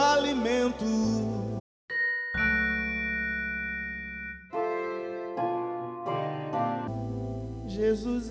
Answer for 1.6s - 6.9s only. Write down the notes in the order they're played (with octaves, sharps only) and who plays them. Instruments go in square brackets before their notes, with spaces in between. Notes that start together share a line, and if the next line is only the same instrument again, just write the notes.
[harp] B4 [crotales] A#6
[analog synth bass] C#2 [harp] F#3 A3 [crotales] F#6 D7
[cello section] G3 C5 E5 [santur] F4 A4 D6
[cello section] B2 [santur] D4 F4 G#5
[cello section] B2 D3 D#4 [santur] G3 D5 C6
[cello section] A#2 C4 [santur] D4 G4 F5